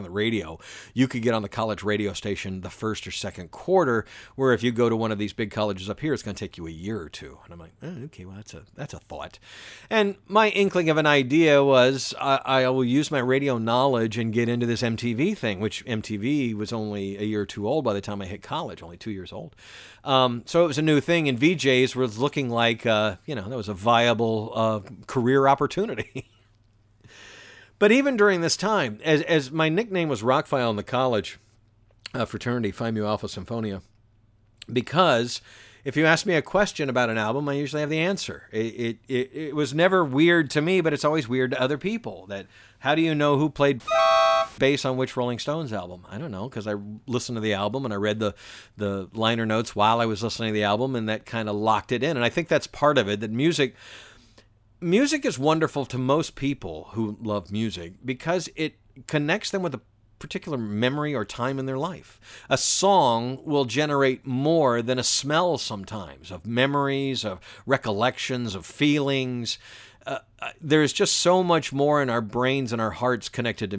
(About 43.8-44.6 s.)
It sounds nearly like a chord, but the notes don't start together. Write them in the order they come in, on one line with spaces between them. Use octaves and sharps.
D#6 E5 G5 C#6